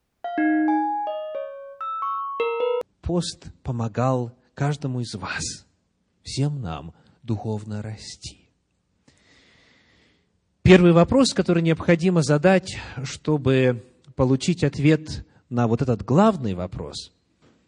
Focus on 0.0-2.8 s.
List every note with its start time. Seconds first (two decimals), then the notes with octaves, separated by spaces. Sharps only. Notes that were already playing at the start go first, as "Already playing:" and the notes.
0.24 F5
0.38 D#4
0.68 G#5
1.07 D#5
1.35 C#5
1.81 E6
2.02 C#6
2.40 A#4
2.60 B4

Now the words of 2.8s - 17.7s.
пост помогал каждому из вас, всем нам духовно расти? Первый вопрос, который необходимо задать, чтобы получить ответ на вот этот главный вопрос,